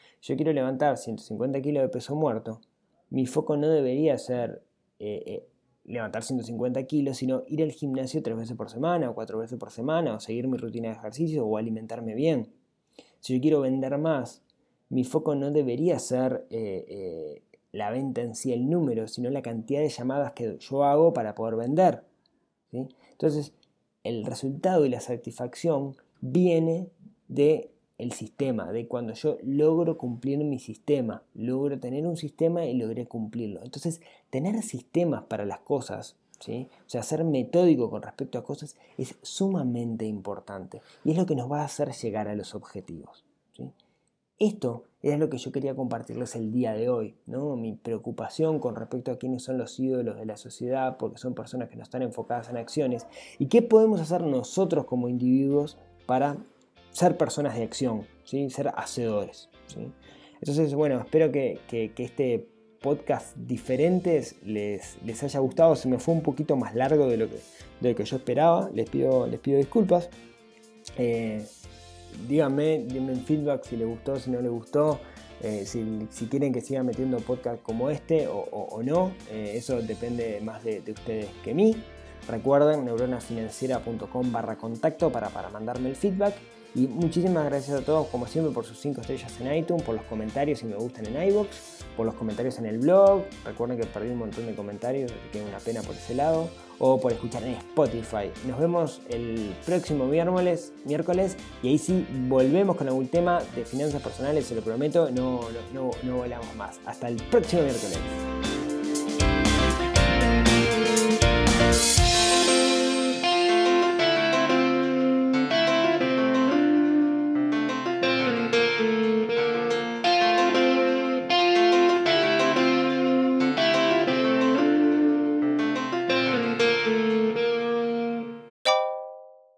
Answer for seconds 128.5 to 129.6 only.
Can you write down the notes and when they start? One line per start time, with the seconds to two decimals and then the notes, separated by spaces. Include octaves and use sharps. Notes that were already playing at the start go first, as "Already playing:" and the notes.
128.65 C5 D#5 G5 B5 D6